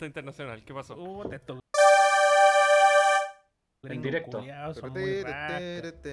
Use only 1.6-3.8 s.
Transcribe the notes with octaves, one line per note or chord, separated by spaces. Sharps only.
D5 G5